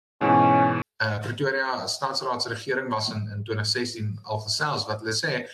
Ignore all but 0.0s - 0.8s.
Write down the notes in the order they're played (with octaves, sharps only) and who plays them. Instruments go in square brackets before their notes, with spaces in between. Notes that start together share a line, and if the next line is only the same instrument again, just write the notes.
[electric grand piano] G#2 B2 E3 [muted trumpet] C#4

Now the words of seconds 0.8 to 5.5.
uh, Pretoria staatsraadsregering was in in 2016 al gesels wat hulle sê